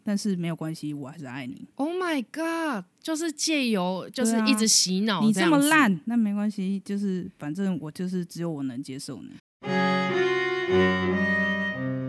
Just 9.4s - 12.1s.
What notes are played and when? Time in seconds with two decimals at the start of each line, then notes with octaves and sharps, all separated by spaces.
9.64 C#3 F#3 G#4
10.13 F4 F#4
10.69 F#2 F#4
11.09 G3 D#5
11.73 C3